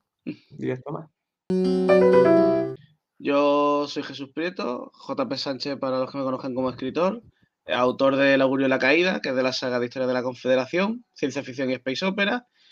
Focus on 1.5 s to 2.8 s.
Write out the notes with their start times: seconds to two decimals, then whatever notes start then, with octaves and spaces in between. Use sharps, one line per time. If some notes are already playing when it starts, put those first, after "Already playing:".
Already playing: F#3
1.65 C4
1.88 F#3 D5
2.01 B4
2.12 C3 B4
2.25 E4
2.37 C2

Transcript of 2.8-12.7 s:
Yo soy Jesús Prieto, JP Sánchez para los que me conocen como escritor, autor de El augurio de la caída, que es de la saga de historia de la Confederación, ciencia ficción y space opera.